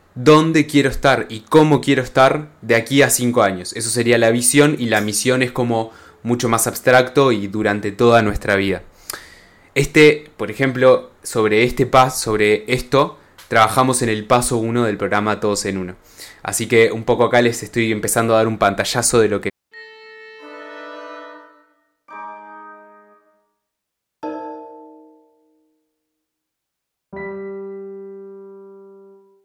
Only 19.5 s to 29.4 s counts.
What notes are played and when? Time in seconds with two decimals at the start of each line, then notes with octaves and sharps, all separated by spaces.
19.74 A4 A#6
20.40 D4 D#4 B4 E5
22.08 G#3 D#4 D6
24.23 D#4 A#4 C5 D5 E5 A5
27.13 G3 B6